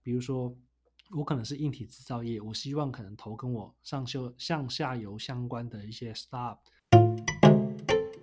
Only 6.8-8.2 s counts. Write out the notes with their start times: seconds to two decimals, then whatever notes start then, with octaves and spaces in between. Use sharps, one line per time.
6.93 A2 F4
7.28 B5
7.43 D2 C3 G#3
7.89 C4 A4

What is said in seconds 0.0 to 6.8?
比如说，我可能是硬体制造业，我希望可能投跟我上修向下游相关的一些 start，